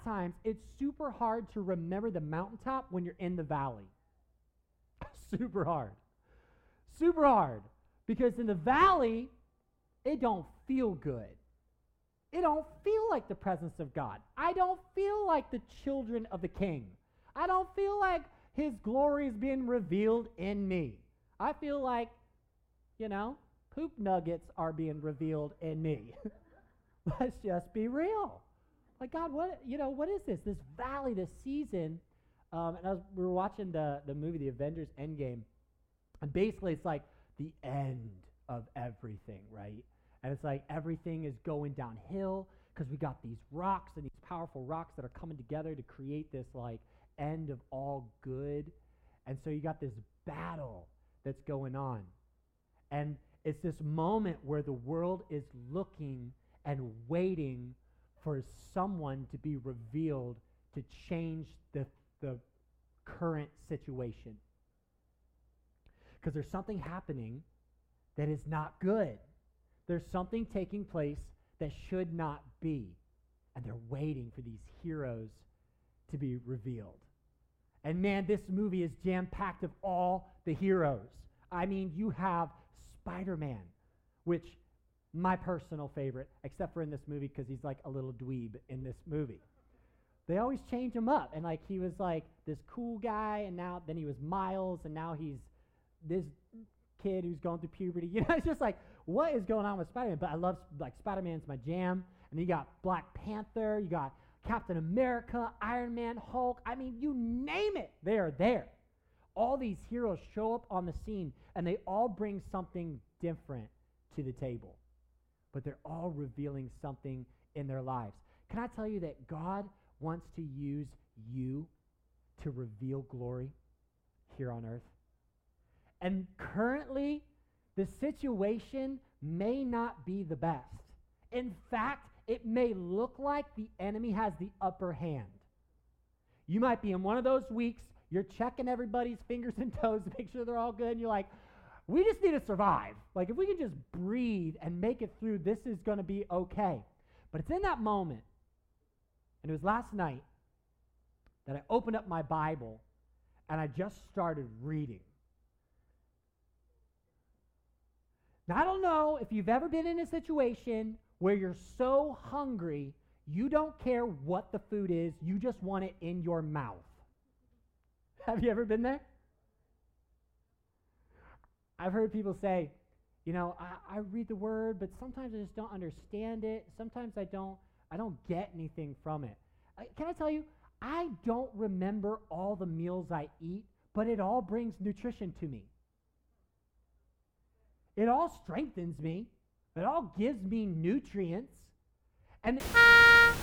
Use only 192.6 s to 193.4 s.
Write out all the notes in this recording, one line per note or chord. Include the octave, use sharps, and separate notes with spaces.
A#4